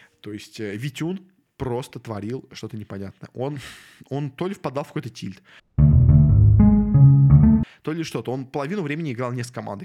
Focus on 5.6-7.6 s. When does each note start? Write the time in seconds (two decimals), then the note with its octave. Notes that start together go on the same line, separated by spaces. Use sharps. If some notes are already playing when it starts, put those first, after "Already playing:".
5.79 D2
5.91 E1
6.09 D2
6.29 G#1
6.60 G#3
6.94 C#3
7.30 D2
7.43 A3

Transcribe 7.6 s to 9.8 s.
то ли что-то. Он половину времени играл не с командой.